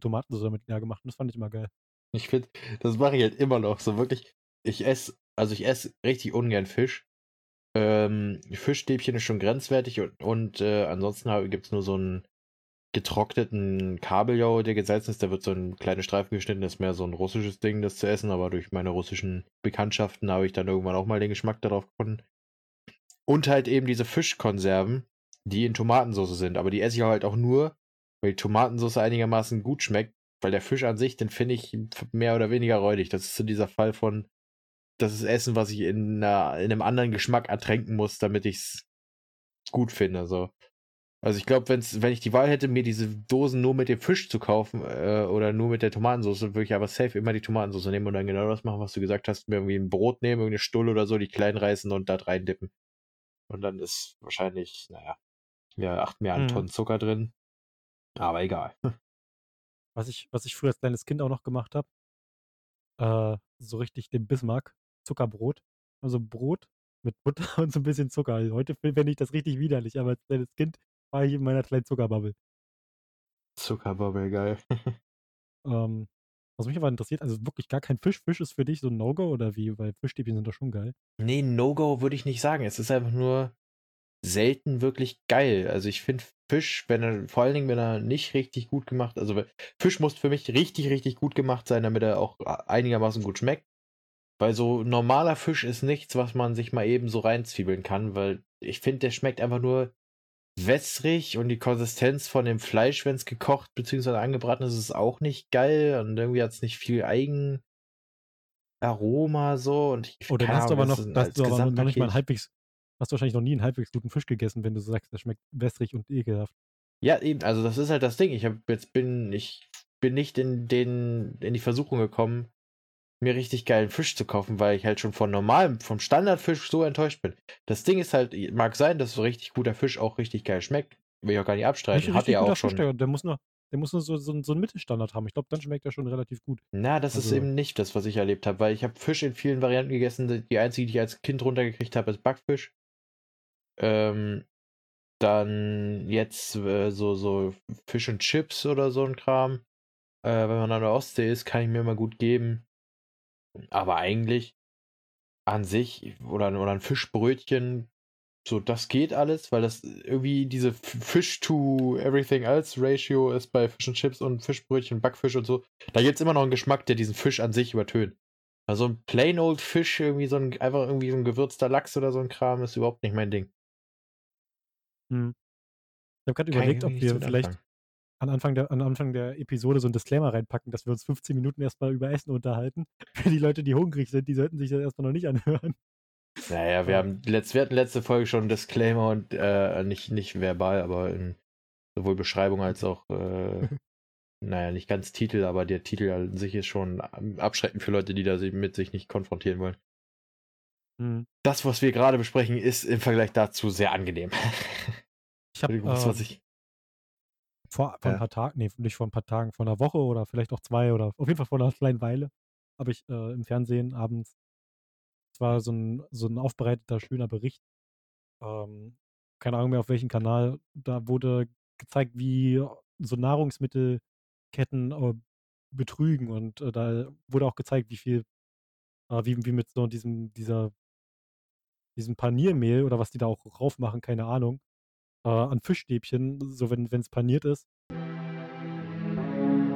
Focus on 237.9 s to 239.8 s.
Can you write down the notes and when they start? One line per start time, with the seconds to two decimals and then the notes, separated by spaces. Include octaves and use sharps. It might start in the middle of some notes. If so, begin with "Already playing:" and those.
Already playing: C3 E3 C4
238.75 G#2 E3 G#3
239.17 C3
239.21 C#3